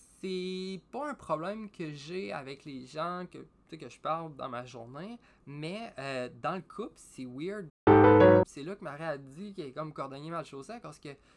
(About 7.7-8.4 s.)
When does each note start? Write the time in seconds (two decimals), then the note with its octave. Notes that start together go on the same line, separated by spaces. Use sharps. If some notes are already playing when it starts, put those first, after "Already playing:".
7.87 G#2 G4 A4
8.04 A4 B4
8.20 F#3 B4 C#5